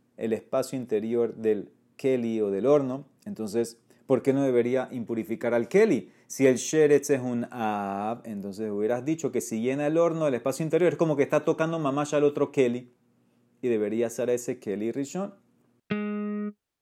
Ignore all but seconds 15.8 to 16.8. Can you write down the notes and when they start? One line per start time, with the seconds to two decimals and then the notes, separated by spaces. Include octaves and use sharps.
15.91 G#3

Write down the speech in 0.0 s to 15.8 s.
el espacio interior del Keli o del horno, entonces, ¿por qué no debería impurificar al Keli? Si el Sheretz es un Ab, entonces hubieras dicho que si llena el horno, el espacio interior es como que está tocando mamaya al otro Keli y debería ser ese Keli Rishon.